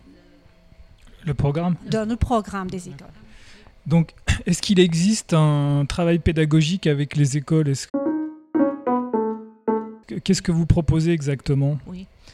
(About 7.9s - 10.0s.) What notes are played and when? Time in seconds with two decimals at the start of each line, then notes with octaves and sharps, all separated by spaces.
7.94 C#4
8.06 D#4
8.55 D#4
8.59 C#4
8.87 B3
9.13 A3
9.68 A3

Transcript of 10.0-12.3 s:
Qu'est-ce que vous proposez exactement? Oui.